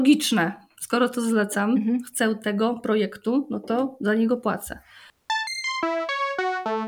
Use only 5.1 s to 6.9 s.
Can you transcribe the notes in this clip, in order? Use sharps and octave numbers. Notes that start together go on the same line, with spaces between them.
A5
C7
C6
E4
C#5
F#4
A3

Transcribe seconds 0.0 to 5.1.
logiczne skoro to zlecam, mhm. chcę tego projektu, no to za niego płacę.